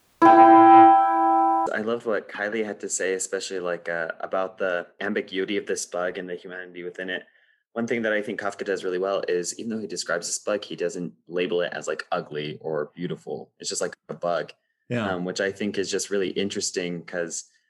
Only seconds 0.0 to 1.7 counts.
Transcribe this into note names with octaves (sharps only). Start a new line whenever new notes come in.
E4 G5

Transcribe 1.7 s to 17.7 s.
I love what Kylie had to say, especially like uh, about the ambiguity of this bug and the humanity within it. One thing that I think Kafka does really well is even though he describes this bug, he doesn't label it as like ugly or beautiful. It's just like a bug yeah. Um, which I think is just really interesting because